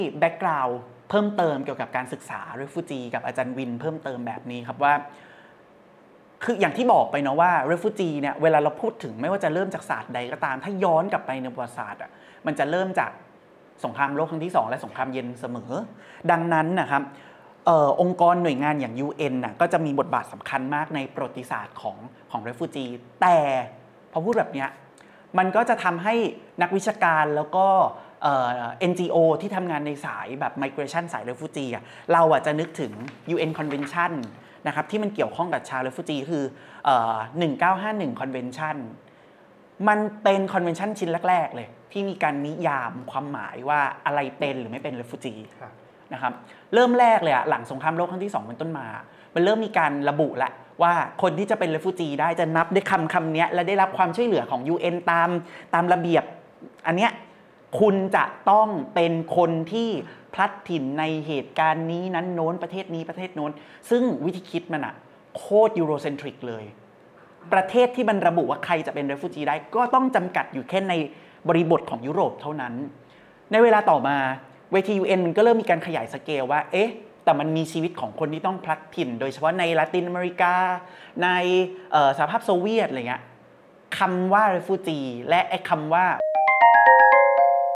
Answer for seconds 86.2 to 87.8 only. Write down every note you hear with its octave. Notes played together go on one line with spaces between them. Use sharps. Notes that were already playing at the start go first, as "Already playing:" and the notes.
Already playing: D#5
G5
C6 C7
F5 A#5 A#6
G#5 G#6
C5 A#5 A#6
G#5 G#6
C#5 C6 C7
F5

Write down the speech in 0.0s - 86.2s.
แบ็กกราวด์ เพิ่มเติมเกี่ยวกับการศึกษา r e f u g e กับอาจารย์วิน เพิ่มเติมแบบนี้ครับว่า คืออย่างที่บอกไปเนาะว่า r e f u g e เนี่ยเวลาเราพูดถึงไม่ว่าจะเริ่มจากศาสตร์ใดก็ตาม ถ้าย้อนกลับไปในประวัติศาสตร์อะ มันจะเริ่มจาก สงครามโลกครั้งที่ 2 และสงครามเย็นเสมอ ดังนั้นนะครับ ออองค์กรหน่วยงานอย่าง UN น่ะก็จะมีบทบาทสำคัญมากในประวัติศาสตร์ของ ของ r e f u g e แต่พอพูดแบบเนี้ยมันก็จะทำให้นักวิชาการแล้วก็ เอ่อ NGO ที่ทำงานในสายแบบ migration สาย refugee อะเราอะจะนึกถึง UN Convention นะครับที่มันเกี่ยวข้องกับชาว refugee คือ เอ่อ 1951 Convention มันเป็น convention ชิ้นแรก ๆ เลย ที่มีการนิยามความหมายว่าอะไรเป็นหรือไม่เป็น refugee ครับ นะครับ เริ่มแรกเลยอะหลังสงครามโลกครั้งที่ 2 เป็นต้นมา มันเริ่มมีการระบุละว่า คนที่จะเป็น r e f u g e ได้จะนับด้วยคำคำเนี้ยและได้รับความช่วยเหลือของ UN ตาม ตามระเบียบอันเนี้ยคุณจะต้องเป็นคนที่พลัดถิ่นในเหตุการณ์นี้นั้นโน้นประเทศนี้ประเทศโน้นซึ่งวิธีคิดมันอะโคตรยูโรเซนทริกเลย ประเทศที่มันระบุว่าใครจะเป็น r e f u g e ได้ก็ต้องจำกัดอยู่แค่ใน บริบทของยุโรปเท่านั้นในเวลาต่อมา เวที UN มันก็เริ่มมีการขยายสเกลว่า เอ๊ะ แต่มันมีชีวิตของคนที่ต้องพลัดถิ่น โดยเฉพาะในลาตินอเมริกาในสหภาพโซเวียตอะไรเงี้ย คำว่า refugee และไอ้คำว่า